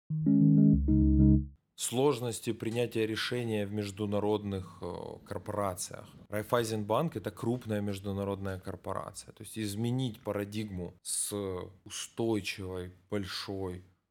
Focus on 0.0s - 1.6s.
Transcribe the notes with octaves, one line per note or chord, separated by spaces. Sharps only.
D#3
G#3 C#4
D#3
G#3 C#4
C#2
C#3 G#3 D#4
C#2
C#3 G#3 D#4